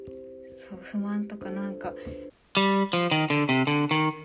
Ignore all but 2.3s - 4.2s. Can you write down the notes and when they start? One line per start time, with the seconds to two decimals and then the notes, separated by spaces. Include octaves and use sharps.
2.57 G3
2.93 F3
3.11 D#3
3.30 D3
3.49 C3
3.67 D3
3.91 D#3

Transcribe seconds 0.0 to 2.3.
そう不満とかなんか